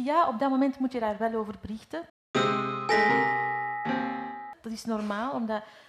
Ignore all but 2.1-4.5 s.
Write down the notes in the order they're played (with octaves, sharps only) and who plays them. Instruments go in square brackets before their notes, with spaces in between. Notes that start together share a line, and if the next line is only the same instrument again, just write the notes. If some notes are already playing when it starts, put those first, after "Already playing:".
[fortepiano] C3 G#3 C4 [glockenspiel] D#6 E6 D#7
[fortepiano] G#3 A3 A4 [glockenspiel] G#5 A#6 B6
[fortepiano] C3 A#4
D#2 C4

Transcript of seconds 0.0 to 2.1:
Ja, op dat moment moet je daar wel over berichten.